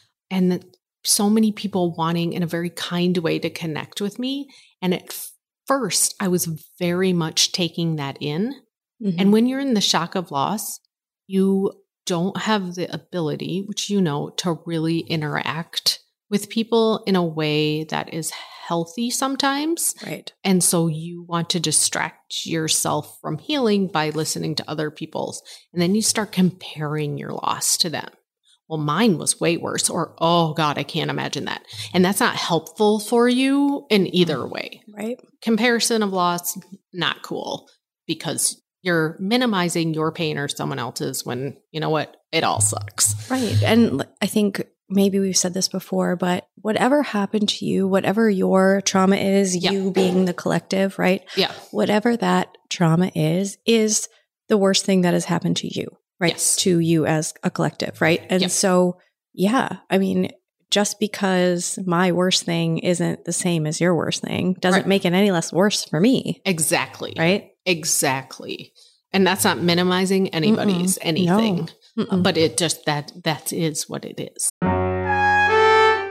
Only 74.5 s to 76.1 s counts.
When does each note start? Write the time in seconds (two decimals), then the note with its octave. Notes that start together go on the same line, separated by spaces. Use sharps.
74.62 F#2 F#3
75.06 G#5
75.49 G4 A4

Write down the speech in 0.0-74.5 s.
And that so many people wanting in a very kind way to connect with me. And at first, I was very much taking that in. Mhm. And when you're in the shock of loss, you don't have the ability, which you know, to really interact with people in a way that is healthy sometimes. right. And so you want to distract yourself from healing by listening to other people's. And then you start comparing your loss to them. Well, mine was way worse, or oh God, I can't imagine that. And that's not helpful for you in either mm-hmm. way. Right. Comparison of loss, not cool because you're minimizing your pain or someone else's when you know what? It all sucks. Right. And i think maybe we've said this before, but whatever happened to you, whatever your trauma is, Yeah. you being the collective, right? Yeah. Whatever that trauma is, is the worst thing that has happened to you, right? Yes. To you as a collective, right? And Yep. so, yeah, I mean, just because my worst thing isn't the same as your worst thing doesn't Right. make it any less worse for me, Exactly. right? Exactly. And that's not minimizing anybody's Mm-mm. anything. Mm-mm. But it just that that is what it is.